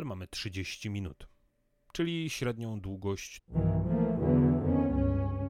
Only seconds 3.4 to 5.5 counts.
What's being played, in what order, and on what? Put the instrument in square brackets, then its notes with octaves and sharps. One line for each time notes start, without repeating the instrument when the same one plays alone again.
[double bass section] B1 G2 D#3 E3 F#3
E3 F3 A3 A#3
E2 D3 E3 F#3 B3
F2 D#3 B3 C#4
C#2 G2 C#4